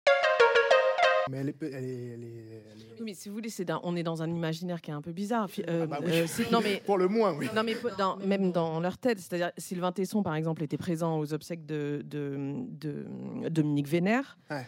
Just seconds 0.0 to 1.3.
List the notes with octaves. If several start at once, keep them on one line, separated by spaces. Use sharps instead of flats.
C#5 F5
C5 D#5
A#4 C#5
A#4 C#5
C5 D#5
F5
C5 D#5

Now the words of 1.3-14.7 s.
Mais elle est. Elle est, Oui, mais si vous voulez, on est dans un imaginaire qui est un peu bizarre. Euh, ah bah euh, non, mais, Pour le moins, oui. Non, mais dans, même dans leur tête, c'est-à-dire Sylvain Tesson, par exemple, était présent aux obsèques de, de, de Dominique Vénère,